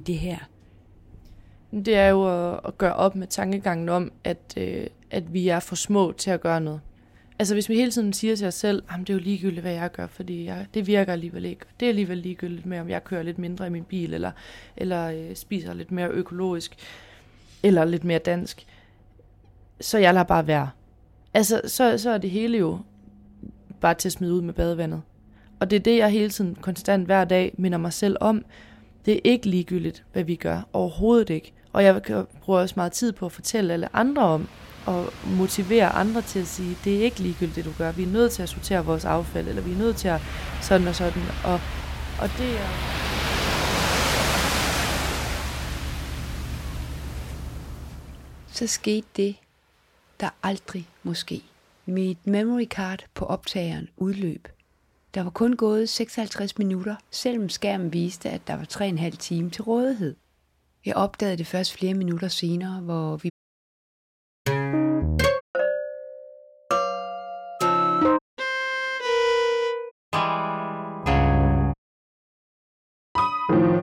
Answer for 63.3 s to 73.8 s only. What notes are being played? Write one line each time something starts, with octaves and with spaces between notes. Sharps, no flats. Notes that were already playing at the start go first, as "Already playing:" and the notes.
C#3
D#4
D#2
C5 C#5
C5 D5
B4 C#5 F5 D6
C#3 F3 D#4 E6
D#4 C5
C5
A#4 B4
E3 G3 G#3
C#2 G2 C#3 F#3 G#4
B5 D#6
A2 D#3 F3